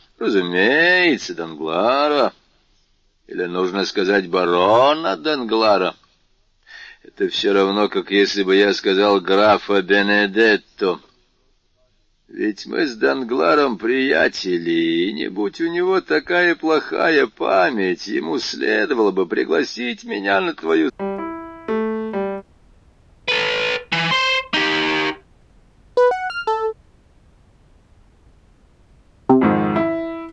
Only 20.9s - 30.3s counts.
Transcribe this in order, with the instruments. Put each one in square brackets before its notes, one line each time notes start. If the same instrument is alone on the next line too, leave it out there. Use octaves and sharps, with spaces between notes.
[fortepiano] G3
E4
A3
G3
[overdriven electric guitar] A4 B4
E3
C5 C6
D#4 G4
[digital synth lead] B4
F#5
F6
A4
[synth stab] C3
[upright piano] F2 G#2 D#3
E4